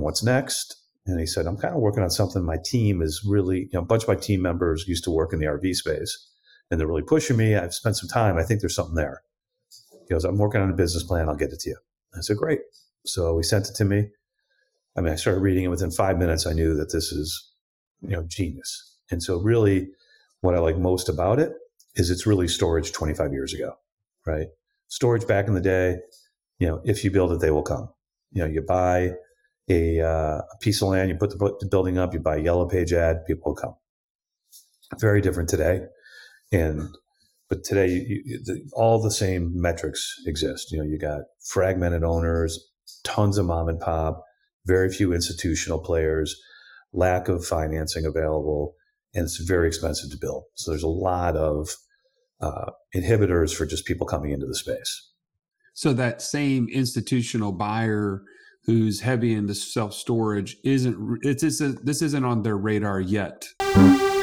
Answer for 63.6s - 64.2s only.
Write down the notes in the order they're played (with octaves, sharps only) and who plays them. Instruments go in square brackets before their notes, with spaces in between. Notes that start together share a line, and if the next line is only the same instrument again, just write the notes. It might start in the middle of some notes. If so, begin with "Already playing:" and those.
Already playing: [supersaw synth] G4
[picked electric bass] G2 G3 C#4